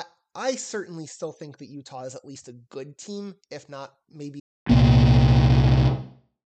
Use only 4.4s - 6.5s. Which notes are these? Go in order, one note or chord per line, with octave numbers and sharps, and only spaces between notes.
C2 A#2 A#3 B3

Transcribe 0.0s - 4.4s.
I certainly still think that Utah is at least a good team, if not maybe